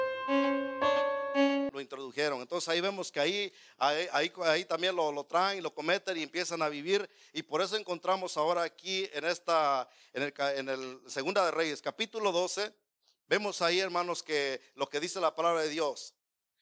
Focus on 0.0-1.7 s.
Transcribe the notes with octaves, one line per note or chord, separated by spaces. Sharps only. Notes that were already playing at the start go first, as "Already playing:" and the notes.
Already playing: C5
C#4
D4 C#5
C#4